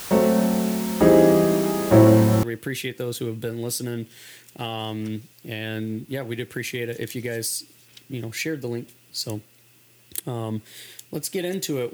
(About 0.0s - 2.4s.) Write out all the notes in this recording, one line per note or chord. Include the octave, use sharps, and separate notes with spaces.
F#3 A3 C4
E3 G3 C4 D#4 G#4
A2 F#3 A3 C4 E4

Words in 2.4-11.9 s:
We appreciate those who have been listening, um, and yeah, we'd appreciate it if you guys, you know, shared the link. So. Um, let's get into it.